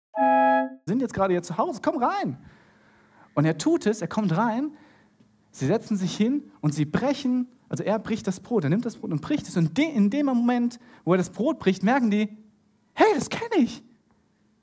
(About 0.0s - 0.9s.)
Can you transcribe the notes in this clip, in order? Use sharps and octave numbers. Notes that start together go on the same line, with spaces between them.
C4 E5 G#5